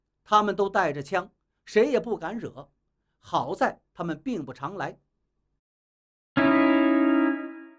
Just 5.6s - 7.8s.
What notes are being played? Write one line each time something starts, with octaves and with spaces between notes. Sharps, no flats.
C#4 D#4 E4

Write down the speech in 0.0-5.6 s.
他们都带着枪，谁也不敢惹。好在他们并不常来。